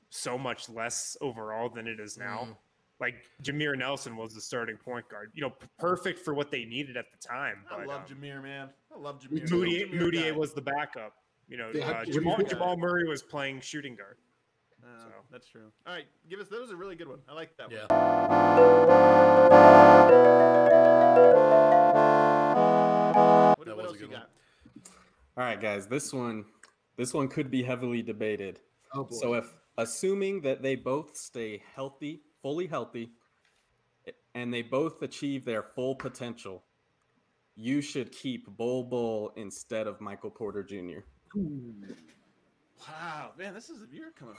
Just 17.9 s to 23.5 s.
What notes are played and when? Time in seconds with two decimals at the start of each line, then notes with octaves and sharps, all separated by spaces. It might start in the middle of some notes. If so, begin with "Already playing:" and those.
Already playing: G#2 E3 B3 D4 F4 E5 F5
18.27 G#2 E3 B3 D4 F4
18.57 B4
18.87 G#2 F3 B3 D4 F4 C5
19.19 C5
19.37 C5
19.49 G#2 F3 B3 D4 F4 D5
19.64 E5
19.80 D5
19.94 C5
20.09 B2 B3 E4 B4
20.25 D5
20.40 E5
20.54 D5
20.66 D5
20.71 B2 B3 E4 E5
20.85 D5
21.01 F5
21.16 B4
21.24 D5
21.31 D3 A3 D4 F4 C5
21.51 E5
21.72 F5
21.92 D3 A3 D4 F4
22.53 E3 G#3 B3
23.14 E3 G#3 B3 G#5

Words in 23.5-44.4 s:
What, that what was else a you good got? All right, guys, this one this one could be heavily debated. Oh boy. So if assuming that they both stay healthy, fully healthy, and they both achieve their full potential, you should keep Bol Bol instead of Michael Porter Jr. Wow, man, this is a you're coming.